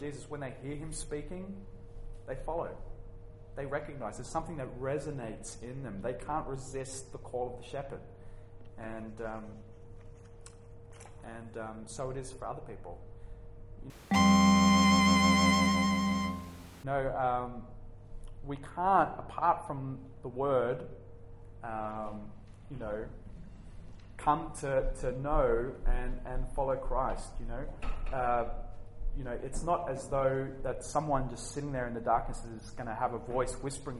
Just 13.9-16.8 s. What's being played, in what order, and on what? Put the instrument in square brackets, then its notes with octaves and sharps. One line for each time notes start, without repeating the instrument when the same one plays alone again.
[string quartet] F2 C6 [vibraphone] G3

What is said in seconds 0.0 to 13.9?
Jesus, when they hear him speaking, they follow. They recognize there's something that resonates in them. They can't resist the call of the shepherd. And, um, and um, so it is for other people. You